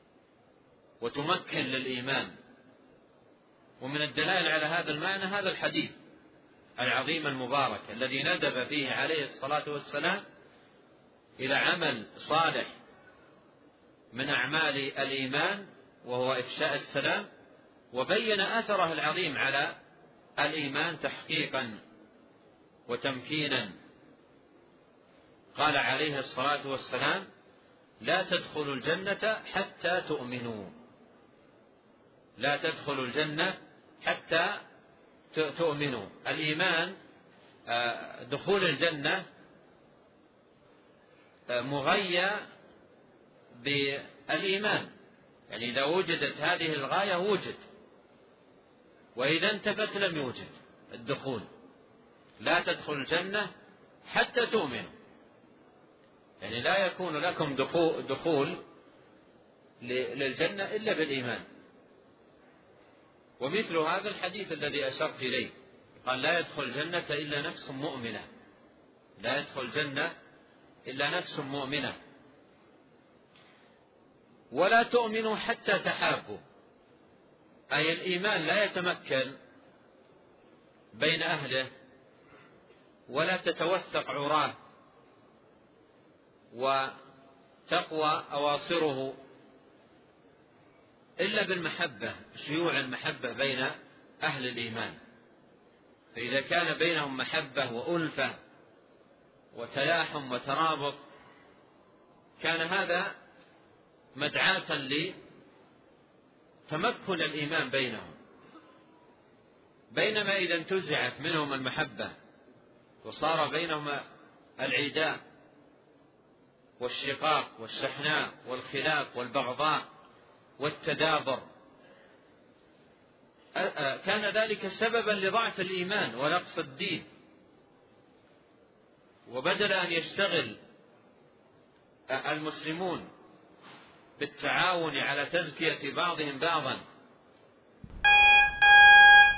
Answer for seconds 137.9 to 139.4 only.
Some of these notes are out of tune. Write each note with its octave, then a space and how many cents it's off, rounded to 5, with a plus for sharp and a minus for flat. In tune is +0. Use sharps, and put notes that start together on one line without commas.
G#5 -15
G#5 -20